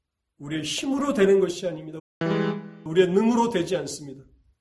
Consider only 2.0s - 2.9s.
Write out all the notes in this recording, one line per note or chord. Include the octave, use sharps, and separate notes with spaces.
E3 G3 G#3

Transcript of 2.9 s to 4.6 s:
우리의 능으로 되지 않습니다.